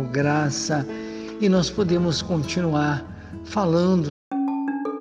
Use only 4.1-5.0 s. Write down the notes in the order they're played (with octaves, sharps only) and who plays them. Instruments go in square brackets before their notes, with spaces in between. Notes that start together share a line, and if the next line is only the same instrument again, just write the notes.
[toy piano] C#4
A5
D4
A4